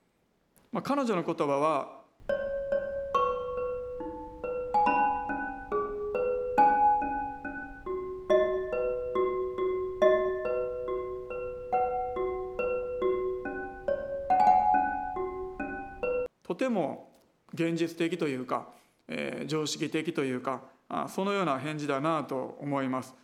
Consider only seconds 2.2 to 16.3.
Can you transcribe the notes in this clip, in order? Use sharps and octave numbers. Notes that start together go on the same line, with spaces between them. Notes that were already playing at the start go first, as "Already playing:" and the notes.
C#5
C#5
B4 C#6
B4
D#4
B4
G#5
C#4 B5
C#4
G#4
B4
C#4 G#5
C#4
C#4
F#4
F#4 D#5
B4
F#4
F#4
F#4 D#5
B4
F#4
B4
B4 F#5
F#4
B4
F#4
C#4
C#5
C#4 F#5
G#5
F#5
C#4
F#4
C#4
B4